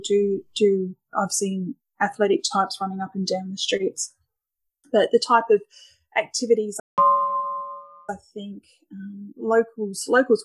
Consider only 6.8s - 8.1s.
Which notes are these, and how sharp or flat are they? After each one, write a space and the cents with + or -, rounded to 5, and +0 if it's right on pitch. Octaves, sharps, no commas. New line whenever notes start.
C#5 +35 C6 +0 D#6 -45